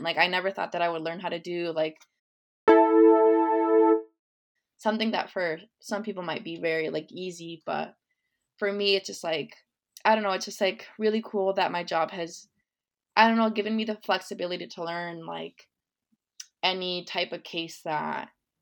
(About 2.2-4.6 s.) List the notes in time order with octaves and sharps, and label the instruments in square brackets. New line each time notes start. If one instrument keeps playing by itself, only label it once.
[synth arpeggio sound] E4 A4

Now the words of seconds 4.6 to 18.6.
something that for some people might be very like easy, but for me it's just like I don't know, it's just like really cool that my job has I don't know, given me the flexibility to learn like any type of case that